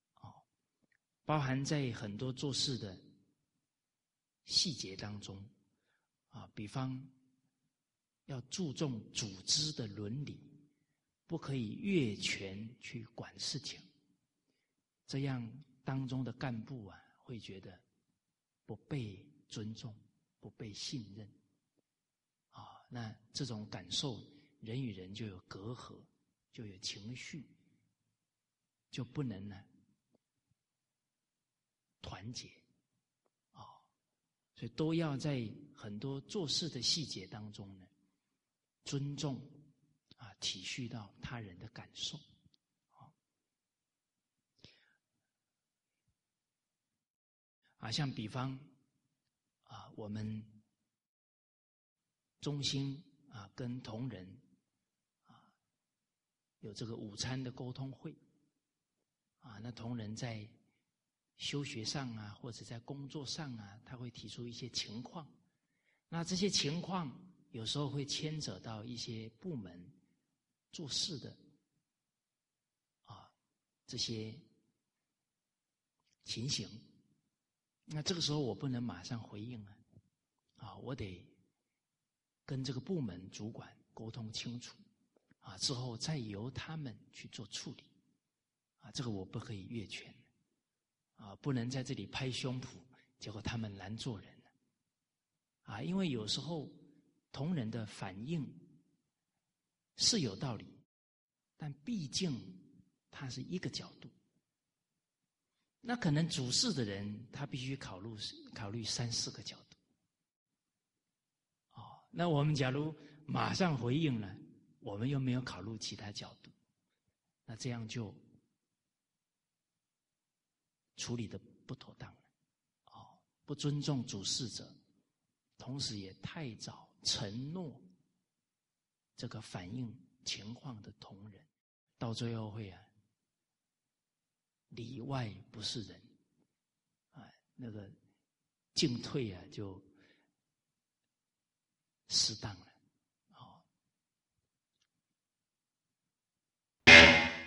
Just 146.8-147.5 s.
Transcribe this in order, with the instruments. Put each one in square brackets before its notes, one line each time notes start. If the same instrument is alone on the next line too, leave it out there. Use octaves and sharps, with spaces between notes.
[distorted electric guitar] E2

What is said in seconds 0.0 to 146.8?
包含在很多做事的细节当中，啊，比方要注重组织的伦理，不可以越权去管事情，这样当中的干部啊会觉得不被尊重、不被信任，啊，那这种感受，人与人就有隔阂，就有情绪，就不能呢。团结，所以都要在很多做事的细节当中呢，尊重啊，体恤到他人的感受，啊，啊，像比方啊，我们中心啊，跟同仁啊，有这个午餐的沟通会，啊，那同仁在。修学上啊，或者在工作上啊，他会提出一些情况。那这些情况有时候会牵扯到一些部门做事的啊这些情形。那这个时候我不能马上回应啊，啊，我得跟这个部门主管沟通清楚啊，之后再由他们去做处理啊，这个我不可以越权。啊，不能在这里拍胸脯，结果他们难做人了。啊，因为有时候同人的反应是有道理，但毕竟他是一个角度，那可能主事的人他必须考虑考虑三四个角度。哦，那我们假如马上回应了，我们又没有考虑其他角度，那这样就。处理的不妥当了，哦，不尊重主事者，同时也太早承诺这个反映情况的同仁，到最后会啊里外不是人，啊，那个进退啊就适当了。